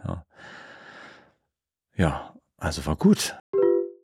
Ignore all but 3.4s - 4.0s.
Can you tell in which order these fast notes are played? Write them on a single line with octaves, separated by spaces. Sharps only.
G4 B4 F4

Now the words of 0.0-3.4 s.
ja. ja. Also war gut.